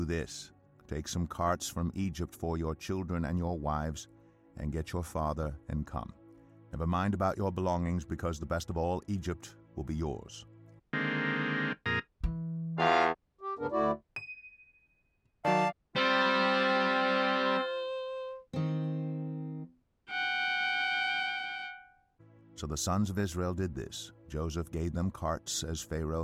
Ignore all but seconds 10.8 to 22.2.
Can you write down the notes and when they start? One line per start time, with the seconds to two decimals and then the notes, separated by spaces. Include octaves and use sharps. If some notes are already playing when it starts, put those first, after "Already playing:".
10.93 D3 D#3 G#3 A#3 C4
11.86 F2 A#2 G#4 A#4 A#5 D#6
12.24 E3
12.78 E2 G3 F4 F5
13.41 G4
13.59 D2 G2 C#3 B3 D4 A#4
13.72 D2 A3 E4 F#4 D5
14.16 D#7
15.45 D#3 F#3 D5 F5 A5
15.96 G3 C4 F4 C5
18.53 D#3 C4
20.10 F#5 G5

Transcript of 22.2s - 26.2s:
So the sons of Israel did this. Joseph gave them carts as Pharaoh